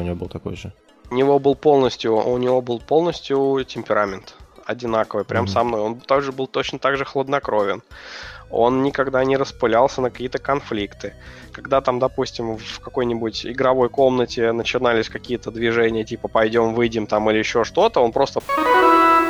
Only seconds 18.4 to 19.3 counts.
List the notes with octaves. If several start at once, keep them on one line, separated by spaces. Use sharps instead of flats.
C#5
D#4
B4
F#4
E4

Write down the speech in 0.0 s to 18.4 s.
у него был такой же? У него был полностью, у него был полностью темперамент одинаковый, прям mm-hmm. со мной. Он также был точно так же хладнокровен он никогда не распылялся на какие-то конфликты. Когда там, допустим, в какой-нибудь игровой комнате начинались какие-то движения, типа пойдем, выйдем там или еще что-то, он просто